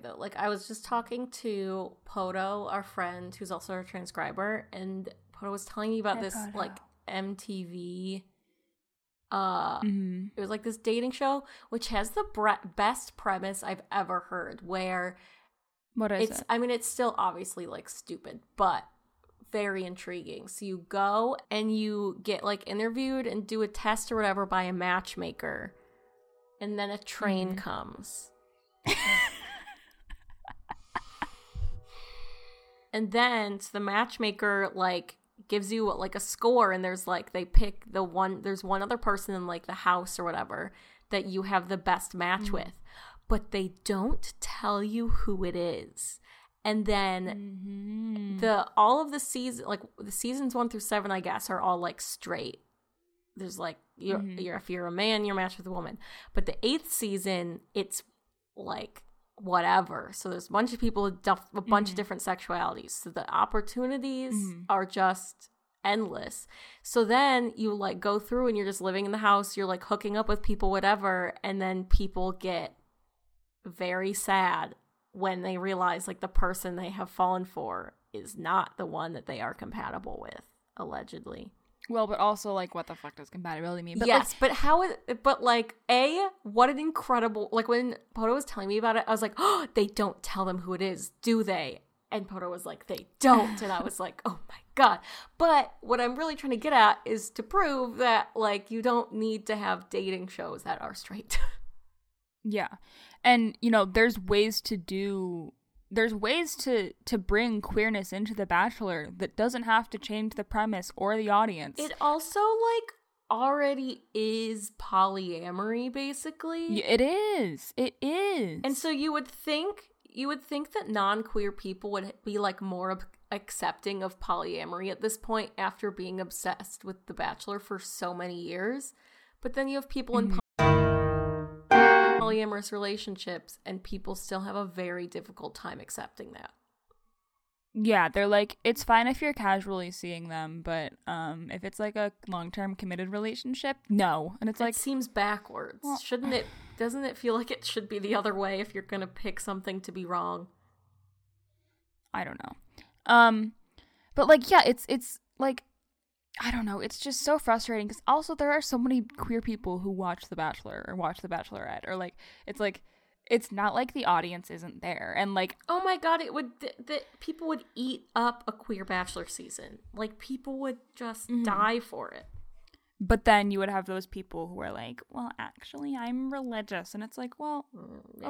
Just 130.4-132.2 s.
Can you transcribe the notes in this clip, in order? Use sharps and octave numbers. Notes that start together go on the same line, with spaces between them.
G1 D2 D#3 E4 G5
A#3 F#4 G4 G5 C6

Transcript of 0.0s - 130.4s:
though. Like I was just talking to Poto, our friend who's also a transcriber, and Poto was telling me about Hi, this Poto. like MTV uh Mhm. it was like this dating show which has the bre- best premise I've ever heard where what is it's it? I mean it's still obviously like stupid, but very intriguing. So you go and you get like interviewed and do a test or whatever by a matchmaker. And then a train Mm-hmm. comes. and then so the matchmaker like gives you like a score and there's like they pick the one there's one other person in like the house or whatever that you have the best match mm-hmm. with but they don't tell you who it is. And then mm-hmm. the all of the season like the seasons one through seven i guess are all like straight. There's like you're, mm-hmm. you're if you're a man you're matched with a woman. But the eighth season it's like whatever. So there's a bunch of people with duff, a bunch of mm-hmm. different sexualities. So the opportunities mm-hmm. are just endless. So then you like go through and you're just living in the house you're like hooking up with people whatever and then people get very sad when they realize like the person they have fallen for is not the one that they are compatible with allegedly Well, but also like what the fuck does compatibility mean? But yes, but how is but like a what an incredible like when Poto was telling me about it, I was like, oh, they don't tell them who it is, do they? And Poto was like, they don't, and I was like, oh my god. But what I'm really trying to get at is to prove that like you don't need to have dating shows that are straight. Yeah. And you know, there's ways to do there's ways to to bring queerness into the bachelor that doesn't have to change the premise or the audience. it also like already is polyamory basically. It is. It is. And so you would think you would think that non-queer people would be like more accepting of polyamory at this point after being obsessed with The Bachelor for so many years. But then you have people in mm-hmm.